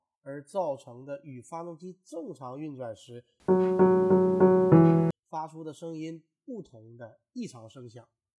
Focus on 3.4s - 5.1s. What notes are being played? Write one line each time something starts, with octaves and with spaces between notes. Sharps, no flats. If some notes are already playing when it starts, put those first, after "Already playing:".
F#3
F#3
F#3
F#3
E3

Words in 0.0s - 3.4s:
而造成的与发动机正常运转时